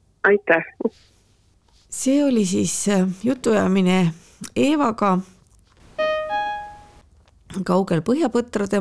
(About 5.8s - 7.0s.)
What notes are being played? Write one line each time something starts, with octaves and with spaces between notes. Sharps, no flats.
D#5
G#5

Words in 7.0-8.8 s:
kaugel Põhjapõtrade